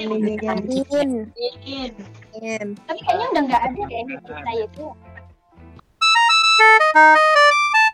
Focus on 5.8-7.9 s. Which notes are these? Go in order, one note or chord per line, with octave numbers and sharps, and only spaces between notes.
E6
A#5
E6
E6
A4
D#5
D#4
D#5
D5
D6
A5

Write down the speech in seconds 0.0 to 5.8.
Amin. Amin. Amin. Tapi kayaknya udah nggak ada deh ini kita itu.